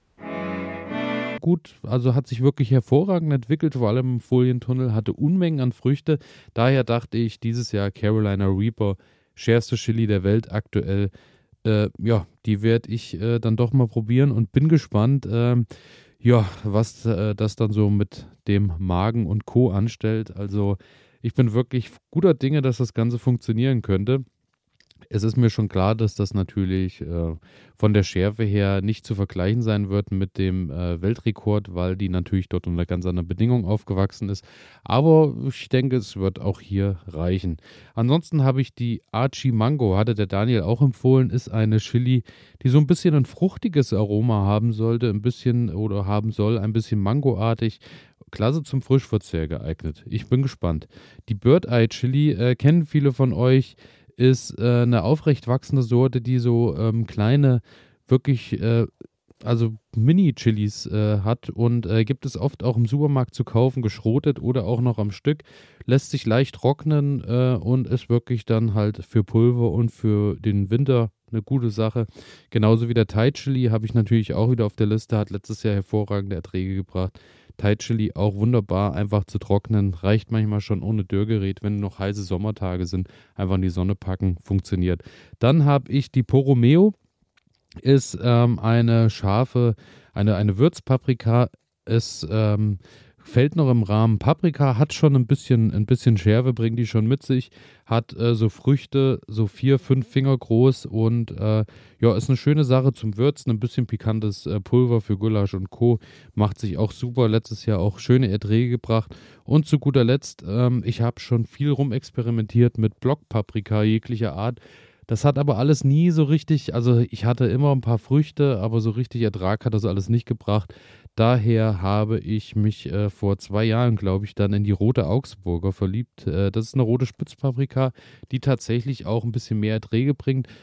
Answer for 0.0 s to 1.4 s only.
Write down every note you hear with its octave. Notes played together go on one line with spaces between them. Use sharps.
F#2 E3 G#3
B2 A3 D4